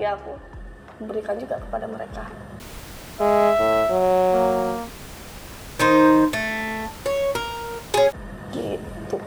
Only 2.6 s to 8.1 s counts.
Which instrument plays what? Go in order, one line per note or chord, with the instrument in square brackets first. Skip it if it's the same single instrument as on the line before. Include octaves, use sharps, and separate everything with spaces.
[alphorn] G#3 [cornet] E5
[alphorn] A2
F#3
[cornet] A#3
[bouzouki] D#3 D#4 C5
A3
C#5
A#4
C#4 G#4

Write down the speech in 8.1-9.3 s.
Gitu.